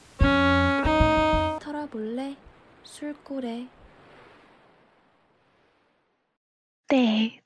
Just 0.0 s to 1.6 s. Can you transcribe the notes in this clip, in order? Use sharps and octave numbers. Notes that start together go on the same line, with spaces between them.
F2 C#4
F#2 D#4
A2
F2
F2